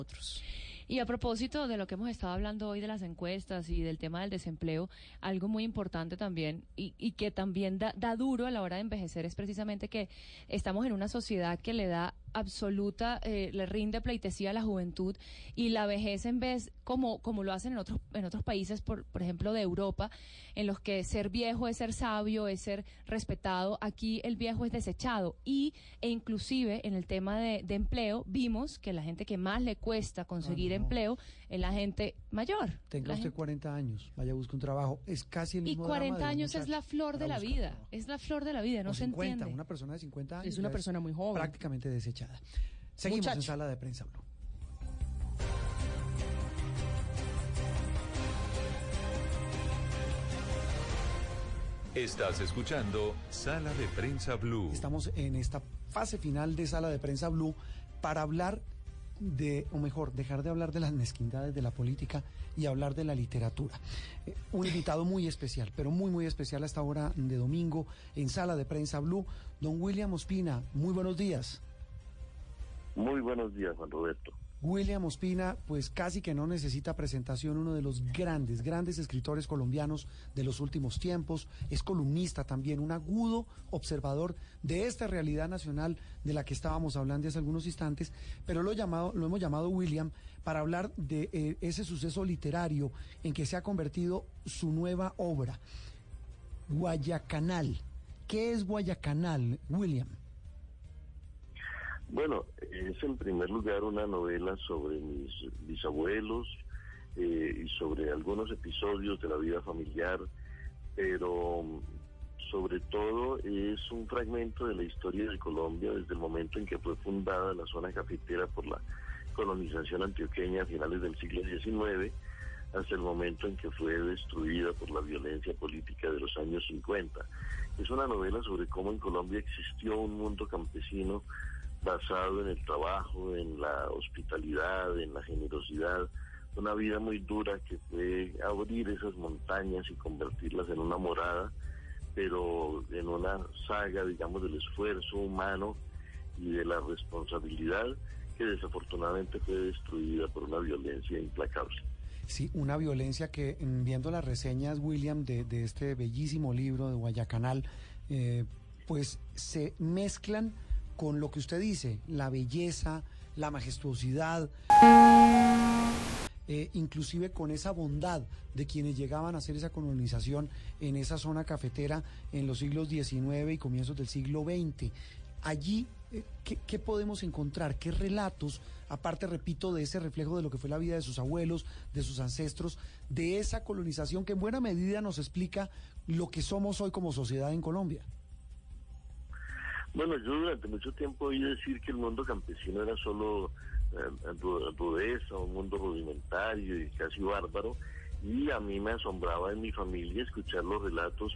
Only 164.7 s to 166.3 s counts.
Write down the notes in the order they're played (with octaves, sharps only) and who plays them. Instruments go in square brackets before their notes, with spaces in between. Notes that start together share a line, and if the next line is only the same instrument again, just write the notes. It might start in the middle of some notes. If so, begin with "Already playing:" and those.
Already playing: [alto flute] G#5
[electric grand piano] A#3
[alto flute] F#5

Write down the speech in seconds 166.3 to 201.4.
eh, inclusive con esa bondad de quienes llegaban a hacer esa colonización en esa zona cafetera en los siglos XIX y comienzos del siglo XX. Allí, eh, ¿qué, qué podemos encontrar? ¿Qué relatos, aparte, repito, de ese reflejo de lo que fue la vida de sus abuelos, de sus ancestros, de esa colonización que en buena medida nos explica lo que somos hoy como sociedad en Colombia? Bueno, yo durante mucho tiempo oí decir que el mundo campesino era solo eh, ru- rudeza, un mundo rudimentario y casi bárbaro. Y a mí me asombraba en mi familia escuchar los relatos